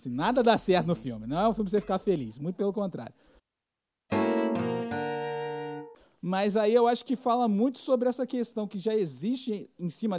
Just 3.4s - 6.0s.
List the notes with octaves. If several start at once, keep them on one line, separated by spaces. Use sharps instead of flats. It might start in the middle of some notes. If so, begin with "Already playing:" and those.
A3 A#3 C#4 E4 F#4
B2 F3 A#3 A#4
D3 A#4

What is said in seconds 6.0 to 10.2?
Mas aí eu acho que fala muito sobre essa questão que já existe em cima